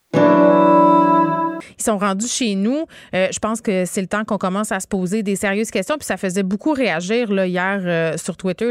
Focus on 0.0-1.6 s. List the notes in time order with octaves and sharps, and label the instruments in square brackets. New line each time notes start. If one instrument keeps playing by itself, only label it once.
[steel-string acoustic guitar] E3 F#3 D4 [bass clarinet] E4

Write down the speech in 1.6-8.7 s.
ils sont rendus chez nous. je pense que c'est le temps qu'on commence à se poser des sérieuses questions. Puis ça faisait beaucoup réagir là, hier euh, sur Twitter.